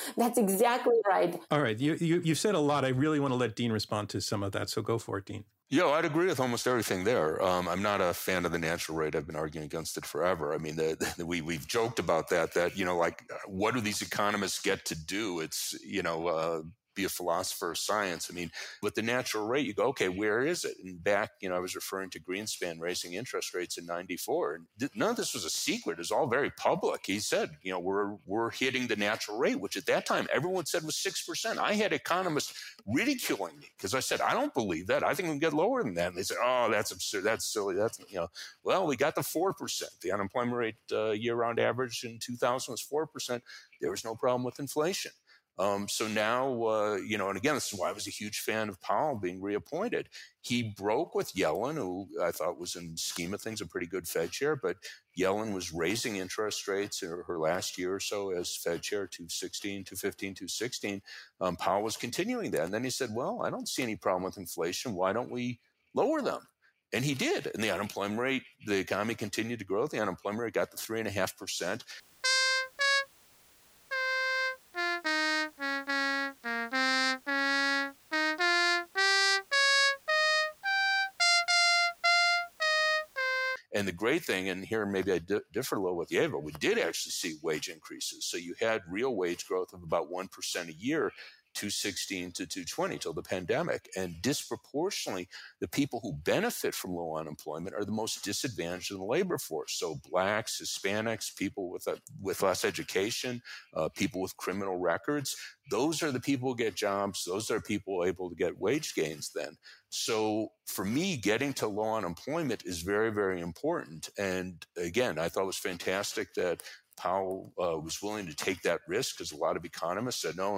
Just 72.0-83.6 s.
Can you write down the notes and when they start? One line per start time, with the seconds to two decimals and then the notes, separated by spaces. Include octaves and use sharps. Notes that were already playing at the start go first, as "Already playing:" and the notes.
72.25 C5
72.80 C#5
73.92 C5
74.76 F4
75.05 D#4
75.61 C#4
75.88 C#4
76.45 A#3
76.73 C4
77.28 C#4
78.13 D#4
78.40 F4
78.97 G4
79.52 C#5
80.08 D#5
80.65 G5
81.20 F5
81.48 F5
82.04 F5
82.61 D#5
83.17 C5